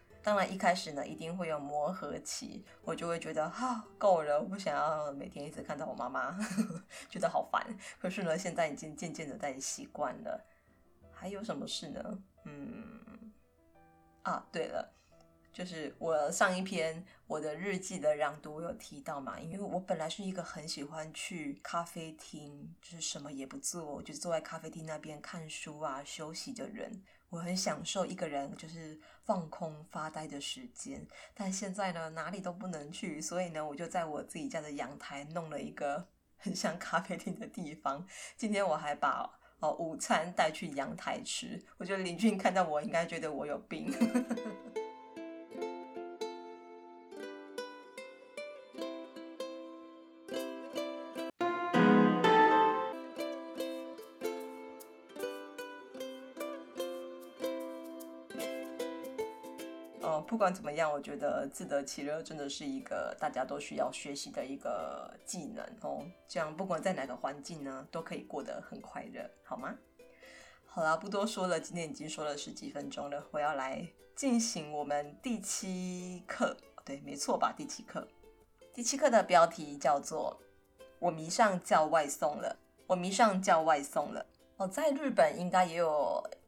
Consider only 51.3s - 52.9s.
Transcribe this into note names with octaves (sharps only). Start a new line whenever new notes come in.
F4
F3 G#3 B3 D#4
D#4 G4 A4
C5